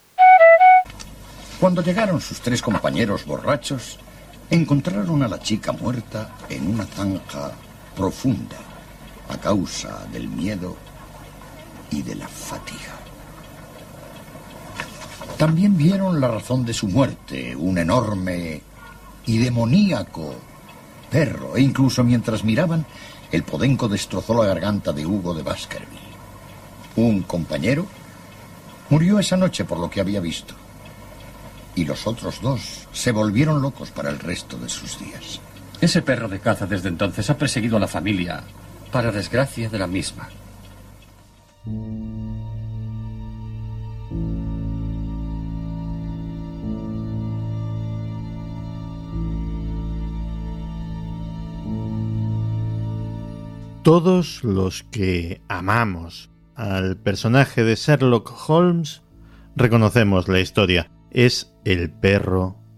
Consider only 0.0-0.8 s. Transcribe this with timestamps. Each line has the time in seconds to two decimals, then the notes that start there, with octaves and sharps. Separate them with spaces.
0.19 F#5
0.39 E5
0.59 F#5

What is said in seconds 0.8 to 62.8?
Cuando llegaron sus tres compañeros borrachos, encontraron a la chica muerta en una zanja profunda a causa del miedo y de la fatiga. También vieron la razón de su muerte, un enorme y demoníaco perro, e incluso mientras miraban, el podenco destrozó la garganta de Hugo de Baskerville. Un compañero murió esa noche por lo que había visto. Y los otros dos se volvieron locos para el resto de sus días. Ese perro de caza desde entonces ha perseguido a la familia, para desgracia de la misma. Todos los que amamos al personaje de Sherlock Holmes reconocemos la historia. Es el perro